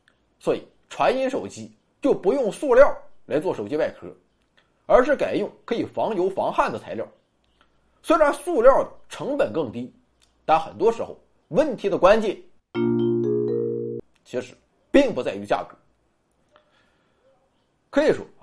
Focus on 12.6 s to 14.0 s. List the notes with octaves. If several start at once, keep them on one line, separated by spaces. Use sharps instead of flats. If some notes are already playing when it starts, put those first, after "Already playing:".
B2 A#3 D4 F4
F4
G#4
A#4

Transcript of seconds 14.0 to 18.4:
其实并不在于价格。可以说，